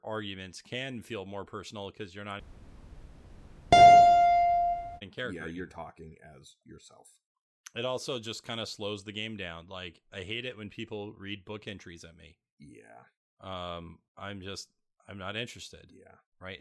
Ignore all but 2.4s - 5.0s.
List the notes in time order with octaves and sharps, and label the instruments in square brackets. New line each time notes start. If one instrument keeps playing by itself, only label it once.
[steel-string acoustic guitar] F5